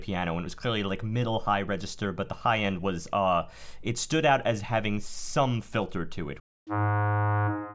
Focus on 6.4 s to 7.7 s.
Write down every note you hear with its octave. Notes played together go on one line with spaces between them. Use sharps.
G#2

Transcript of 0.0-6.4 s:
piano and it was clearly like middle high register, but the high end was uh it stood out as having some filter to it,